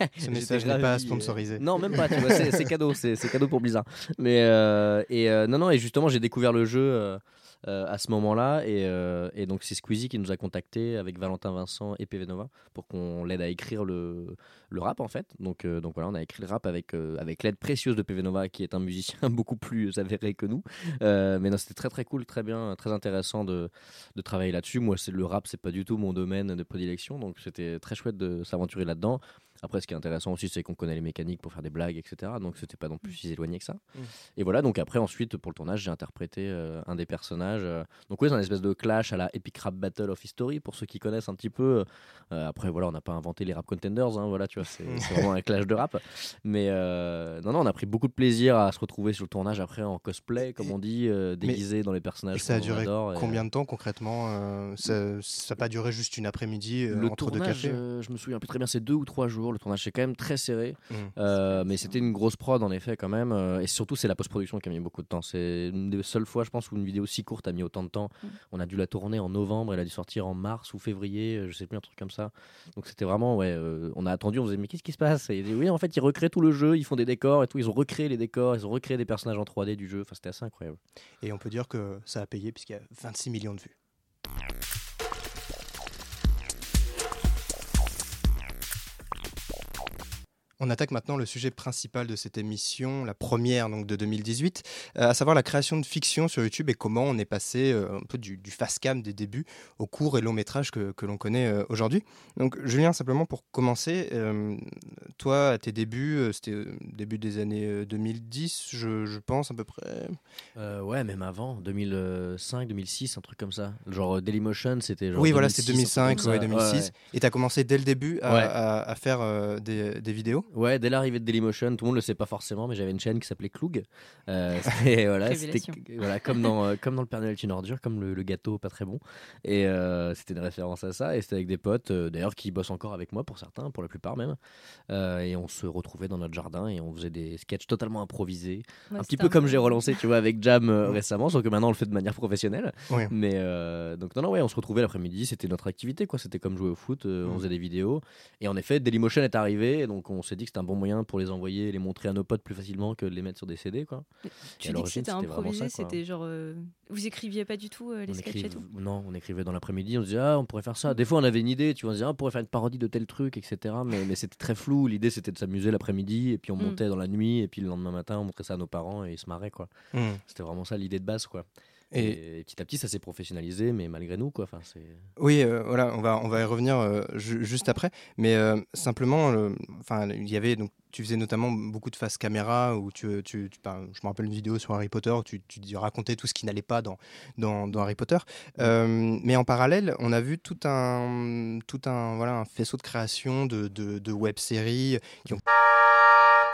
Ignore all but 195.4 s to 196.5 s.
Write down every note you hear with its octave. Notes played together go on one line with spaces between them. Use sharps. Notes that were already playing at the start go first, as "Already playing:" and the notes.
A#4 D5 G#5 A#5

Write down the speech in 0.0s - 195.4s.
Ce message n'est pas sponsorisé. non, même pas. c'est cadeau. C'est cadeau pour Blizzard. Mais euh, et euh, non, non. Et justement, j'ai découvert le jeu. À ce moment-là. Et, et donc, c'est Squeezie qui nous a contacté avec Valentin Vincent et PV Nova pour qu'on l'aide à écrire le, le rap, en fait. Donc, donc voilà, on a écrit le rap avec, avec l'aide précieuse de PV Nova, qui est un musicien beaucoup plus avéré que nous. mais non, c'était très, très cool, très bien, très intéressant de, de travailler là-dessus. Moi, c'est le rap, c'est pas du tout mon domaine de prédilection, donc c'était très chouette de s'aventurer là-dedans. Après, ce qui est intéressant aussi, c'est qu'on connaît les mécaniques pour faire des blagues, etc. Donc, c'était pas non plus si éloigné que ça. Mm. Et voilà, donc après, ensuite, pour le tournage, j'ai interprété euh, un des personnages. Euh. Donc, oui, c'est un espèce de clash à la Epic Rap Battle of History, pour ceux qui connaissent un petit peu. Euh, après, voilà, on n'a pas inventé les rap contenders, hein, voilà, tu vois, c'est vraiment un clash de rap. Mais non, non, on a pris beaucoup de plaisir à se retrouver sur le tournage après en cosplay, comme on dit, déguisé dans les personnages. Ça a duré combien de temps concrètement Ça n'a pas duré juste une après-midi entre deux cafés? Je me souviens plus très bien, c'est deux ou trois jours le tournage est quand même très serré, mmh. euh, mais c'était une grosse prod en effet quand même. Euh, et surtout, c'est la post-production qui a mis beaucoup de temps. C'est une des seules fois, je pense, où une vidéo si courte a mis autant de temps. Mmh. On a dû la tourner en novembre, elle a dû sortir en mars ou février, euh, je sais plus, un truc comme ça. Donc c'était vraiment, ouais, on a attendu, on se disait, mais qu'est-ce qui se passe? Et oui, en fait, ils recréent tout le jeu, ils font des décors et tout. Ils ont recréé les décors, ils ont recréé des personnages en 3D du jeu. Enfin, c'était assez incroyable. Et on peut dire que ça a payé puisqu'il y a 26 millions de vues. On attaque maintenant le sujet principal de cette émission, la première donc de 2018, euh, à savoir la création de fiction sur YouTube et comment on est passé euh, un peu du, du fast cam des débuts au court et long métrage que, l'on connaît euh, aujourd'hui. Donc Julien, simplement pour commencer, toi à tes débuts, c'était début des années 2010, je, pense à peu près. ouais, même avant, 2005, 2006, un truc comme ça. Genre Dailymotion, c'était genre. Oui, voilà, c'était 2005, ouais, 2006. Et tu as commencé dès le début à, faire des, des vidéos? Ouais, dès l'arrivée de Dailymotion, tout le monde le sait pas forcément, mais j'avais une chaîne qui s'appelait Klug. Euh, voilà, c'était voilà, comme dans euh, comme dans le Père Noël une ordure, comme le, gâteau pas très bon. Et euh, c'était une référence à ça. Et c'était avec des potes, euh, d'ailleurs, qui bossent encore avec moi pour certains, pour la plupart même. et on se retrouvait dans notre jardin et on faisait des sketchs totalement improvisés, un petit peu comme j'ai relancé, tu vois, avec Jam récemment, sauf que maintenant on le fait de manière professionnelle. Mais donc non, non, ouais, on se retrouvait l'après-midi, c'était notre activité, quoi. C'était comme jouer au foot, on faisait des vidéos. Et en effet, Dailymotion est arrivé, donc on s'est dit que c'était un bon moyen pour les envoyer et les montrer à nos potes plus facilement que de les mettre sur des CD. Quoi. Tu dis que c'était improvisé, c'était genre. Euh, vous écriviez pas du tout euh, les sketchs et tout? Non, on écrivait dans l'après-midi, on se disait, ah, on pourrait faire ça. Des fois, on avait une idée, tu vois, on se disait, ah, on pourrait faire une parodie de tel truc, etc. Mais, mais c'était très flou. L'idée, c'était de s'amuser l'après-midi, et puis on mm. montait dans la nuit, et puis le lendemain matin, on montrait ça à nos parents, et ils se marraient, quoi. Mm. C'était vraiment ça l'idée de base, quoi. Et, petit à petit, ça s'est professionnalisé, mais malgré nous, quoi. Enfin, c'est. Oui, euh, voilà, on va on va y revenir juste après, mais simplement, enfin, il y avait donc tu faisais notamment beaucoup de face caméra où tu, tu, ben, je me rappelle une vidéo sur Harry Potter où tu, tu racontais tout ce qui n'allait pas dans, dans, dans, Harry Potter. Euh, mais en parallèle, on a vu tout un, tout un, voilà, un faisceau de création de, de, de web-séries qui ont mhm.